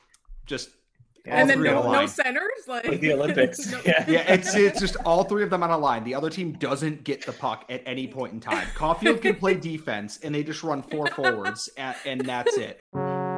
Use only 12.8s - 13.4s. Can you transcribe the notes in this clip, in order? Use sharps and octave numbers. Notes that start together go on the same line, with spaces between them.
C#3 F#3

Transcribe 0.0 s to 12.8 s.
Just and then no, no centers, like, like the Olympics. no. Yeah, yeah. It's it's just all three of them on a line. The other team doesn't get the puck at any point in time. Caufield can play defense, and they just run four forwards, and, and that's it.